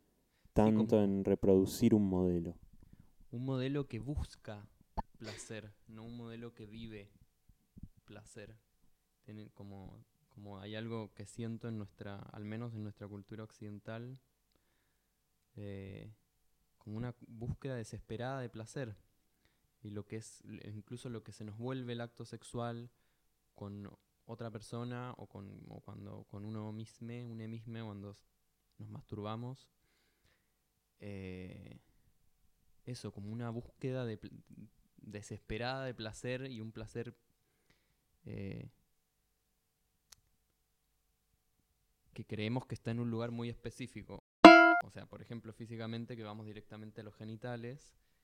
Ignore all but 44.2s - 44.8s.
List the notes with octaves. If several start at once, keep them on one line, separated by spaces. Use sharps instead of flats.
E4 F5